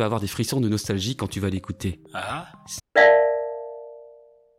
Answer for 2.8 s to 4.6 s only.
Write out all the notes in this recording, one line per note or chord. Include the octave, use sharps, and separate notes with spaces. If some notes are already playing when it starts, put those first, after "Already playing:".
A#4 D5 E5 F5 A5